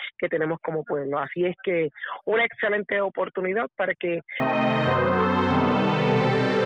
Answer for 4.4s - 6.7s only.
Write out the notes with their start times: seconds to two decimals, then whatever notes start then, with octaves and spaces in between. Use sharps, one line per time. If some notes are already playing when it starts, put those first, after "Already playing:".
Already playing: C3 D#3 A3 C4 D#5
4.53 D#5
4.85 F#2 F#3 B3 C5
5.17 A4
5.49 C3 D#3 G3 B3 A4
6.13 B2 G3 C4